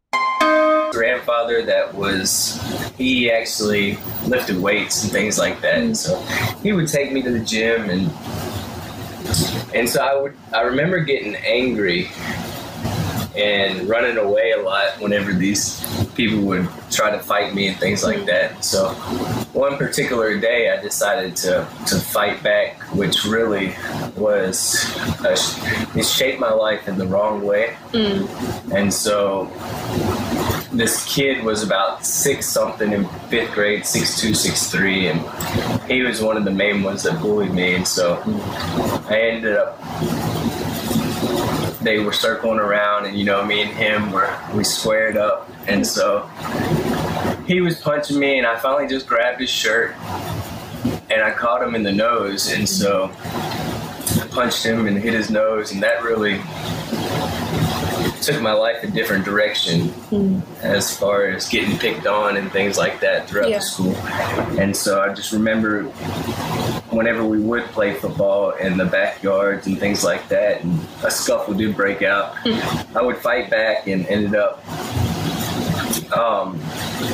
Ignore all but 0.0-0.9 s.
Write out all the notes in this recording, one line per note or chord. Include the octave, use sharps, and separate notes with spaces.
C6
D#4